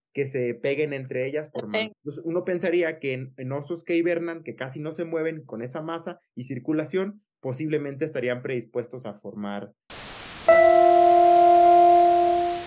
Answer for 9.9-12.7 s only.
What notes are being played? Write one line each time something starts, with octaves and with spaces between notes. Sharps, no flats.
F4 E5